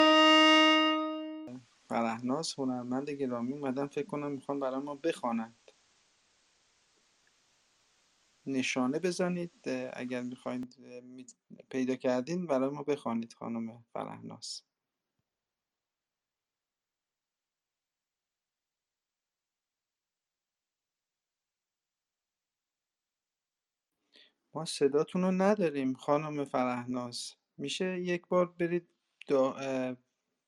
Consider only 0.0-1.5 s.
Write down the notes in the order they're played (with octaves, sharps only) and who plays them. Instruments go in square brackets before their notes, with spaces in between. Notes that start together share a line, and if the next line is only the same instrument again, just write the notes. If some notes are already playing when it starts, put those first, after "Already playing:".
Already playing: [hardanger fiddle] D#4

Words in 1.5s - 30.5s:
فرهناز هنرمند گرامی اومدن فکر کنم می‌خوان برای ما بخوانند. نشانه بزنید اگر می‌خواید پیدا کردین برای ما بخوانید خانم فرهناز ما صداتون رو نداریم خانم فرهناز. میشه یک بار برید دا-